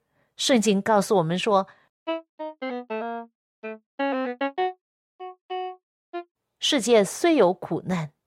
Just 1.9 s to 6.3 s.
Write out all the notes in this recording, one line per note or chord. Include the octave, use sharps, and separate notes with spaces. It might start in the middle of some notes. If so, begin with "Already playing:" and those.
E4
D#4
C4
B3
A3
A#3
A3
C#4
C4
B3
C#4
F#4
F#4
F#4
F4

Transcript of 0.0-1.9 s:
圣经告诉我们说